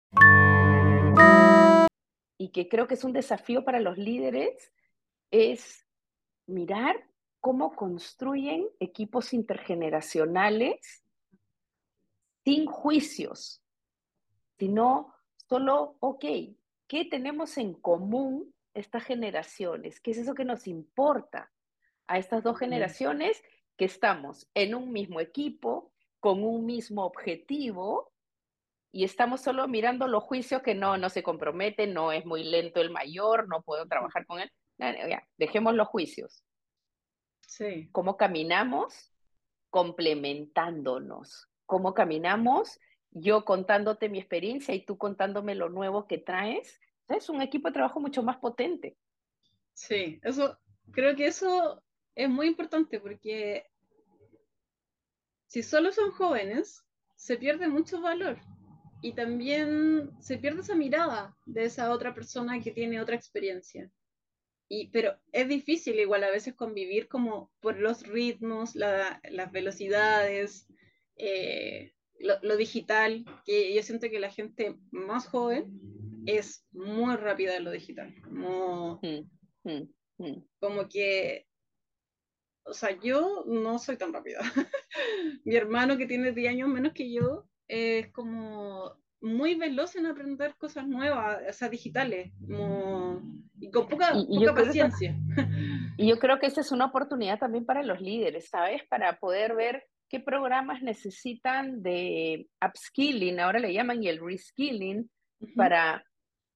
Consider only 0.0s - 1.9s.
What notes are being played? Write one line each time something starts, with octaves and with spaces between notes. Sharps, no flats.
G2 D3 C#6 A6
F#3 G#3 E4 D#6 A#6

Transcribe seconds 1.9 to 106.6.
y que creo que es un desafío para los líderes, es mirar cómo construyen equipos intergeneracionales sin juicios, sino solo, ok, ¿qué tenemos en común estas generaciones? ¿Qué es eso que nos importa a estas dos generaciones que estamos en un mismo equipo, con un mismo objetivo y estamos solo mirando los juicios que no, no se comprometen, no es muy lento el mayor, no puedo trabajar con él. dejemos los juicios. Sí. ¿Cómo caminamos? Complementándonos. ¿Cómo caminamos? Yo contándote mi experiencia y tú contándome lo nuevo que traes. Es un equipo de trabajo mucho más potente. Sí, eso, creo que eso es muy importante porque si solo son jóvenes, se pierde mucho valor y también se pierde esa mirada de esa otra persona que tiene otra experiencia. Y, pero es difícil igual a veces convivir como por los ritmos, las velocidades, eh, lo, digital, que yo siento que la gente más joven es muy rápida en lo digital. Como, mm, mm, mm. como que, o sea, yo no soy tan rápida. Mi hermano que tiene 10 años menos que yo es como muy veloz en aprender cosas nuevas, o sea, digitales, como, y con poca, Y, poca paciencia. y yo creo que esa es una oportunidad también para los líderes, ¿sabes? Para poder ver qué programas necesitan de upskilling, ahora le llaman, y el reskilling, para,